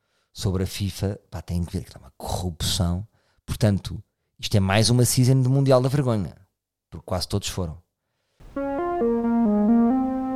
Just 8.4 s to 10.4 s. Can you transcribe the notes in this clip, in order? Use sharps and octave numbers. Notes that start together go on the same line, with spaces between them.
C#4
F4
A#3
A#3
G#3
A#3
C4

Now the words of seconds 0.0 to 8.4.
sobre a FIFA. Pá, tem que ver que está uma corrupção. Portanto, isto é mais uma season do Mundial da Vergonha. Porque quase todos foram.